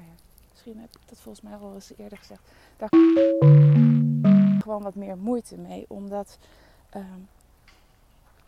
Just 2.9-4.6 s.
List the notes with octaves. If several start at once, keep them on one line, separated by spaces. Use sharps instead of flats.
E4
C#5
D3
A#3
G3